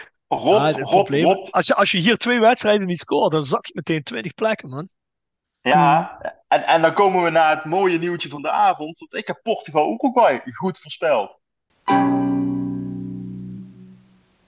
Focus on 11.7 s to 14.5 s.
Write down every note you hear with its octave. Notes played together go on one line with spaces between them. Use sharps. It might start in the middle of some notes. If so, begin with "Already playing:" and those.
B1 C#4 G4 G5 B5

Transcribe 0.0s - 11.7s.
Rob, Rob, Rob, Als, je, als je hier twee wedstrijden niet scoort, dan zak je meteen 20 plekken, man. Ja, hmm. en, en dan komen we naar het mooie nieuwtje van de avond. Want ik heb Portugal-Uruguay goed voorspeld.